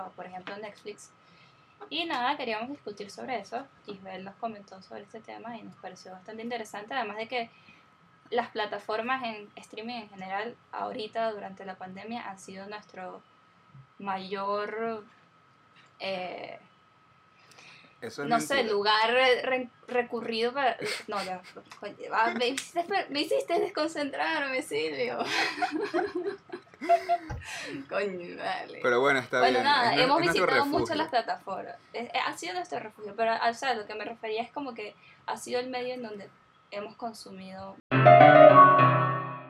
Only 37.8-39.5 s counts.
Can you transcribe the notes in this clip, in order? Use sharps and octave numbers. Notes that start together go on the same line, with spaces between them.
C3 F3 A3
D#5 F5
D3 G3 E5 F#5
D#5 F5
C#3 F#3
C3 E3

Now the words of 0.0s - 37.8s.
a, por ejemplo, Netflix. Y nada, queríamos discutir sobre eso. Isabel nos comentó sobre este tema y nos pareció bastante interesante, además de que las plataformas en streaming en general, ahorita durante la pandemia, han sido nuestro mayor, eh, Eso es no sé, lugar re- recurrido para... No, ya, coño, ah, me hiciste, me hiciste desconcentrarme, Silvio. Coño, vale. Pero bueno, está bueno, bien. nada, es hemos visitado mucho las plataformas. Es- es- ha sido nuestro refugio, pero o sea, lo que me refería es como que ha sido el medio en donde hemos consumido